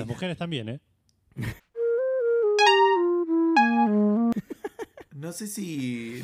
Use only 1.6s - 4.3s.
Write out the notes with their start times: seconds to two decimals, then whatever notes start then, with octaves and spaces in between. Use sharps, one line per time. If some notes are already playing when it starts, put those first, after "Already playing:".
1.76 A#4
1.98 C5
2.20 A#4
2.43 G#4
2.59 G#5
2.66 G4 A#5
2.96 F4
3.27 E4
3.56 A#3 G#5
3.87 G#3
4.16 A#3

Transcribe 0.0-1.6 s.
Las mujeres también, ¿eh?